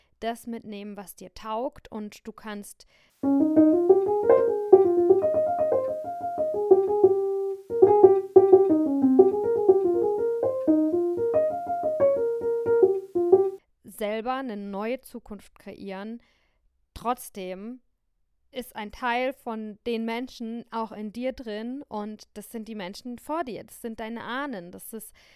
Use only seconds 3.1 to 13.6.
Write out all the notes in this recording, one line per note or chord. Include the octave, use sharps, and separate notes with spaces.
C#4
D#4
D#4
F4
G4
G#4
A#4
C5
A#4
G#4
G4
F4
F4
G4
D#5
D#5
F5
D#5
C5
D#5
F5
F5
D#5
G#4
G4
G#4
G4
A#4
G4
G#4
G4
G4
G4
D#4
C#4
C4
G4
G#4
A#4
G#4
G4
F4
A#4
G#4
A#4
C5
D#4
F4
A#4
D#5
F5
F5
D#5
C#5
A#4
A#4
A#4
G4
F4
G4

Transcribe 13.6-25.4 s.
selber eine neue Zukunft kreieren. Trotzdem ist ein Teil von den Menschen auch in dir drin. Und das sind die Menschen vor dir, das sind deine Ahnen, das ist